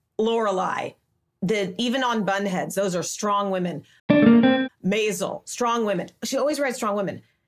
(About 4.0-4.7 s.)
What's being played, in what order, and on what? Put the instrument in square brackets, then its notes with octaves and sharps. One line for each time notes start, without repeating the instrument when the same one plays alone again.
[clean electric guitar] D4
A3
A#3
C4